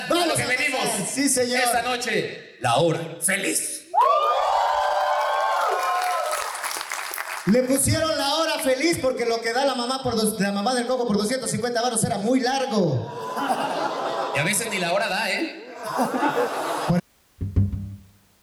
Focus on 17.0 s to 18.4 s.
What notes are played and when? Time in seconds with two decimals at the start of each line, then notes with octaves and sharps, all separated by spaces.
17.41 G2
17.56 G2
17.72 G2